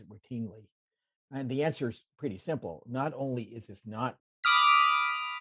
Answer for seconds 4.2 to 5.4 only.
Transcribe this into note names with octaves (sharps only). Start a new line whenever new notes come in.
B5 D6 D#6 F6 B6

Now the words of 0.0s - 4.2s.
it routinely. And the answer is pretty simple. Not only is this not